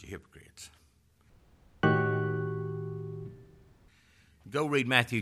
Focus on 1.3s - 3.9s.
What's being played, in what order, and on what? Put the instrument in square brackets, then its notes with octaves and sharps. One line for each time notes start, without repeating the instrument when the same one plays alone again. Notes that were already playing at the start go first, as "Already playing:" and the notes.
[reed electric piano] A2 D#3 F#4 G4 C#6 F#6